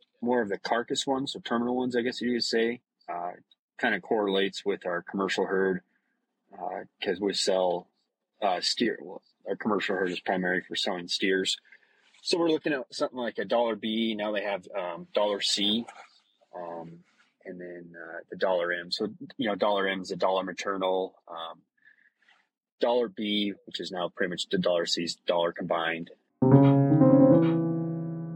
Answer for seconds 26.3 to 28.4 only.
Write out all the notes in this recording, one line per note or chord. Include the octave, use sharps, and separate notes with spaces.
C3
C#3
D#3
C4
C#4
C4
E3